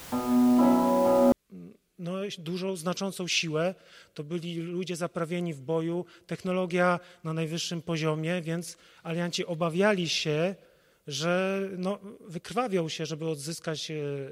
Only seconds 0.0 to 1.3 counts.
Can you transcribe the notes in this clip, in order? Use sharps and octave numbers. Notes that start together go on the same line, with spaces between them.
B2
F#3 C#4 E4
B2